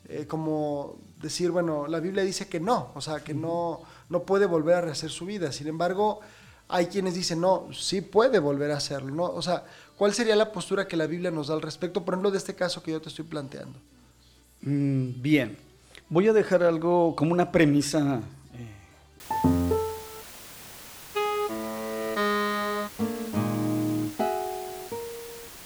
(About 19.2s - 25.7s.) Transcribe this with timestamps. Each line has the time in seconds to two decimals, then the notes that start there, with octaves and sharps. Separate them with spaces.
19.30 A5
19.44 F2
19.71 A4
21.15 G#4
21.48 A2
22.16 G#3
22.99 A3 A#3 D4
23.33 A#2 D#3 G#3 D#4
24.19 F#4 G#4 E5
24.92 A#4